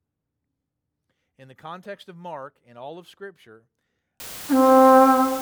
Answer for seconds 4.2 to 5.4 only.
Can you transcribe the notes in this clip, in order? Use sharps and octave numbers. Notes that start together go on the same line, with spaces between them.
D4
C4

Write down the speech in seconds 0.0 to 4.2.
In the context of Mark and all of Scripture,